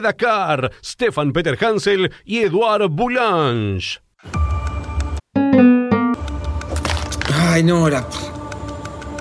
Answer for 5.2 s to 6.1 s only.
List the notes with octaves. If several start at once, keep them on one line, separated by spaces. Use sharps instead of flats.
C#4
C4
B3
A#3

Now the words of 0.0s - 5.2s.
Dakar, Stefan Peter Hansel y Eduard Boulange.